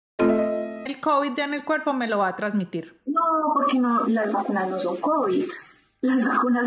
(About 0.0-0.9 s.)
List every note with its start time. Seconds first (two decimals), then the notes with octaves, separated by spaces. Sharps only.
0.19 A3 C4 F4 A4 D#5
0.29 E5
0.38 D#5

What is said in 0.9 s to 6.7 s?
el COVID ya en el cuerpo, me lo va a transmitir. No, porque no, las vacunas no son COVID. Las vacunas